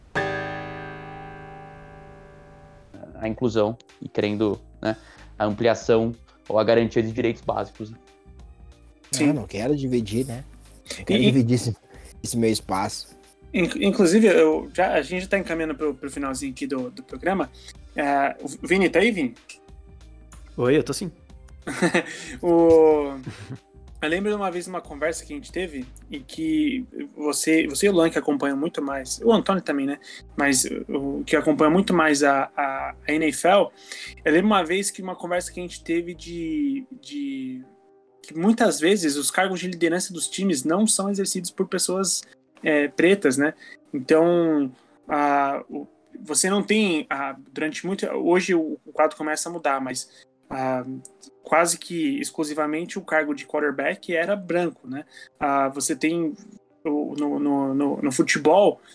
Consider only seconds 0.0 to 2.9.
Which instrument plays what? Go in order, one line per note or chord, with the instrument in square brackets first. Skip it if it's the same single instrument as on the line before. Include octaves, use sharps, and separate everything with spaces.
[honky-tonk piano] G#1 G4 G#6 A6